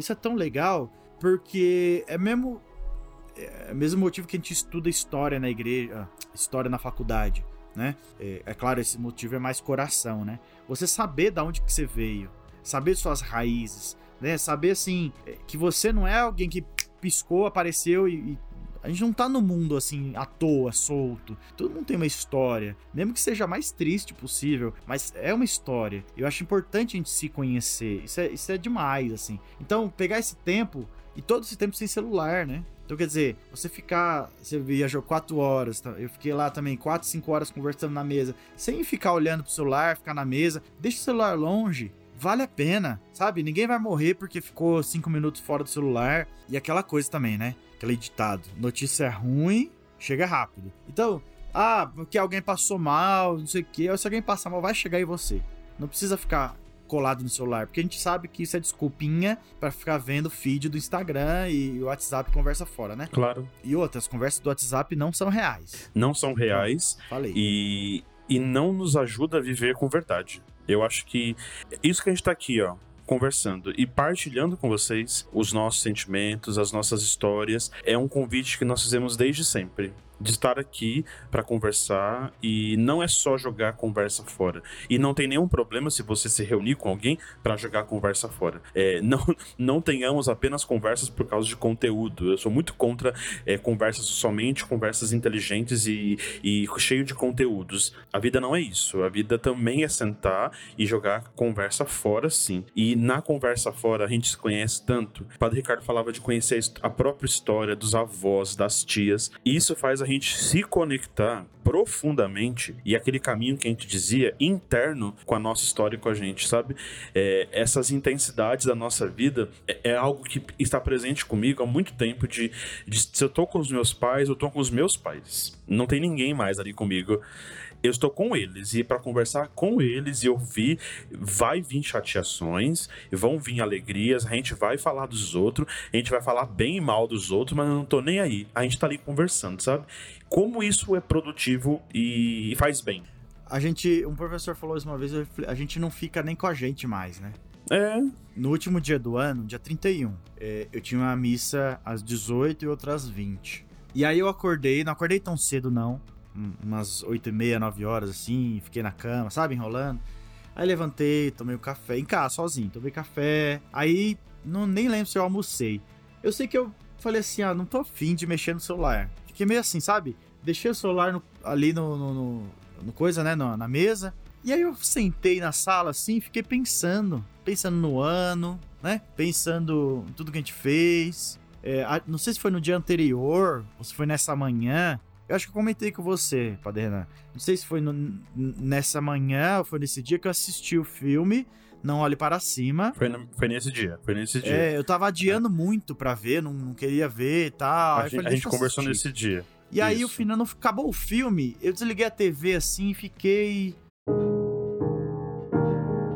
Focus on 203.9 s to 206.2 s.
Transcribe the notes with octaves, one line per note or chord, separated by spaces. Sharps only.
E1 D#2 C#3 G#3
E1 D#2 C#3
E1 D#2 D#3 G3 A#3
G3
G#3